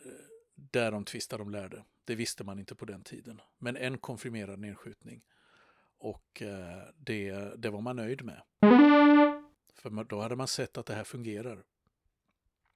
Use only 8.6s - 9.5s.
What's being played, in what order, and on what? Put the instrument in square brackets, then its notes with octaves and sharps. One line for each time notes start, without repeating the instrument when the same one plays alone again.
[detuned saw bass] G#3
B3
D4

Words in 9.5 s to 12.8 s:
För då hade man sett att det här fungerar.